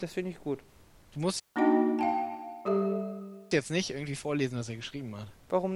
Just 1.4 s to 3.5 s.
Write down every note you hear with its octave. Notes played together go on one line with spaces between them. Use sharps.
A#3 D4 D#4 F#4 D#5 G5
F5 G5 A5
G3 G4 A4 E5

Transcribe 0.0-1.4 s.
das finde ich gut. Du musst